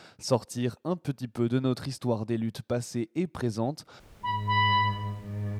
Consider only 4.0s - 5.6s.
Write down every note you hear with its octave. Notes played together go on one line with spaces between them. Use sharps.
G#2 B5
B5
G#2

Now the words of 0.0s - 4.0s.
Sortir un petit peu de notre histoire des luttes passées et présentes